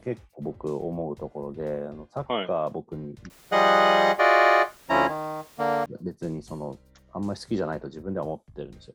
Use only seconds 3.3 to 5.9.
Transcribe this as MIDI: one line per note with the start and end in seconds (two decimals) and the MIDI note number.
3.52 4.12 53
3.52 4.12 55
3.52 4.12 68
3.52 4.12 75
3.52 4.12 78
3.52 4.12 90
4.19 4.62 65
4.19 4.62 66
4.19 4.62 68
4.19 4.62 74
4.19 4.62 75
4.90 5.07 38
4.90 5.07 53
4.90 5.07 61
4.90 5.07 64
4.90 5.07 82
5.08 5.41 51
5.58 5.83 50
5.58 5.83 58